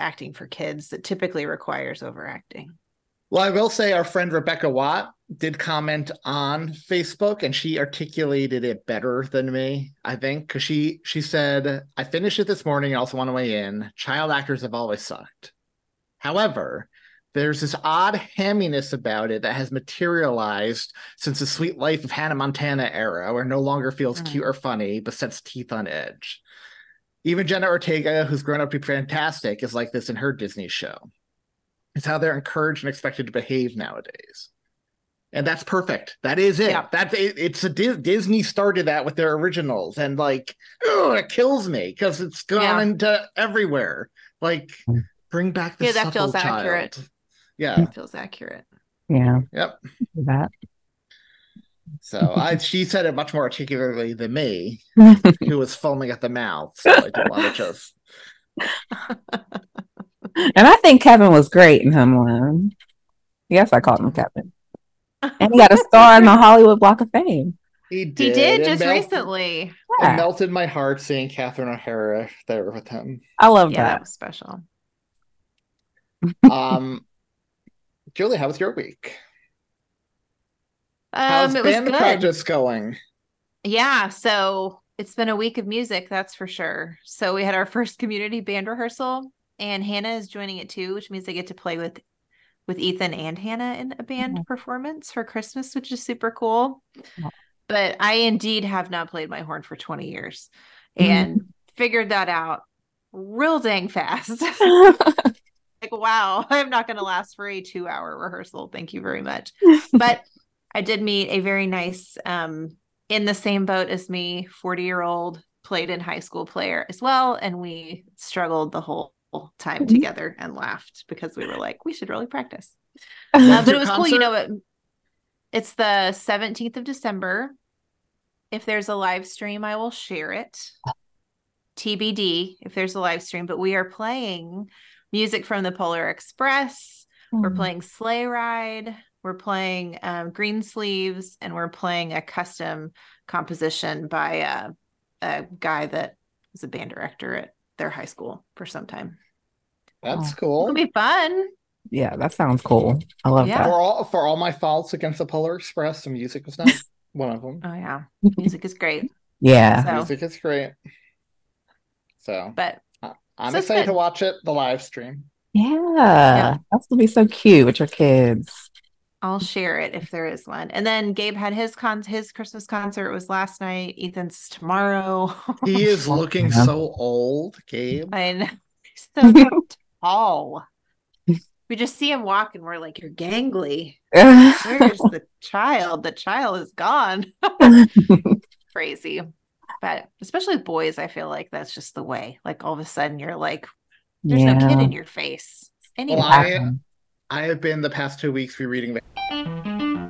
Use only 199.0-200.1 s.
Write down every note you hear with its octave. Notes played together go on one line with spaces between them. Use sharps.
G5
D4
E3
G#3
D4
F2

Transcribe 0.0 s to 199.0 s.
acting for kids that typically requires overacting. Well, I will say our friend Rebecca Watt did comment on Facebook and she articulated it better than me, I think, because she she said, I finished it this morning. I also want to weigh in. Child actors have always sucked. However, there's this odd hamminess about it that has materialized since the sweet life of Hannah Montana era, where no longer feels Mm. cute or funny, but sets teeth on edge. Even Jenna Ortega, who's grown up to be fantastic, is like this in her Disney show. It's how they're encouraged and expected to behave nowadays. And that's perfect. That is it. Yeah. That it, it's a Dis- Disney started that with their originals, and like, oh, it kills me because it's gone Yeah. into everywhere. Like, bring back the Yeah, that supple feels child. accurate. Yeah. It feels accurate. Yeah. Yep. That. So I, she said it much more articulately than me, who was foaming at the mouth. So I didn't want to just. and I think Kevin was great in Home Alone. Yes, I called him Kevin. and he got a star in the Hollywood Walk of Fame. He did. He did just melt- recently. It Yeah, melted my heart seeing Catherine O'Hara there with him. I love Yeah, that that. was special. Um, Julie, how was your week? Um, How's it was band good. projects going? Yeah, so it's been a week of music, that's for sure. So we had our first community band rehearsal, and Hannah is joining it too, which means I get to play with with Ethan and Hannah in a band Mhm. performance for Christmas, which is super cool. But I indeed have not played my horn for 20 years Mhm. and figured that out real dang fast. like, wow, I'm not going to last for a two hour rehearsal. Thank you very much. But I did meet a very nice, um, in the same boat as me, 40 year old, played in high school player as well. And we struggled the whole time Mhm. together and laughed because we were like, we should really practice. Uh, but it your was cool. You know, it, it's the 17th of December. If there's a live stream, I will share it. TBD if there's a live stream, but we are playing music from the Polar Express. We're Mm. playing Sleigh Ride. We're playing um, Green Sleeves, and we're playing a custom composition by a, a guy that was a band director at their high school for some time. That's Oh. cool. It'll be fun. yeah, that sounds cool. I love Yeah. For that. all for all my faults against the Polar Express, the music was not one of them. Oh yeah, music is great. Yeah. So, Music is great. So but I'm So excited good. to watch it, the live stream. Yeah. That's gonna be so cute with your kids. I'll share it if there is one. And then Gabe had his con his Christmas concert was last night. Ethan's tomorrow. He is looking Yeah. so old, Gabe. I know. He's so tall. We just see him walk and we're like, You're gangly. Where's the child? The child is gone. Crazy. But especially with boys, I feel like that's just the way. Like all of a sudden you're like, there's no kid in your face. Anyway. Well, I I have been the past two weeks rereading the